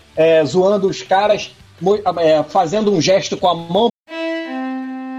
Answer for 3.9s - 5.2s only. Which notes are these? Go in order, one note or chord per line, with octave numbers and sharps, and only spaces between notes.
E4
C4
C4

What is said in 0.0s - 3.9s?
é, zoando os caras, é, fazendo um gesto com a mão